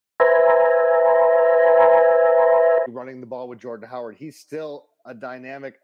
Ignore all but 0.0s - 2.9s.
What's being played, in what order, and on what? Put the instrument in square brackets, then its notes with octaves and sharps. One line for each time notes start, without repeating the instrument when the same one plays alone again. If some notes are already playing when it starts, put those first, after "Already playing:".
[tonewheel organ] B4 C5 E5 G#5 A#5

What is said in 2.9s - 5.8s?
running the ball with Jordan Howard. He's still a dynamic,